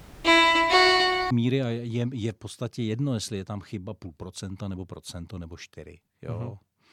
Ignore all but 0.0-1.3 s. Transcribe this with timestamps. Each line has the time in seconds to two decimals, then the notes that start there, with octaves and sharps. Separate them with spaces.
0.25 E4
0.70 F#4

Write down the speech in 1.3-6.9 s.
míry a je, je v podstatě jedno, jestli je tam chyba půl procenta nebo procento nebo čtyři. Jo. Mm-hmm.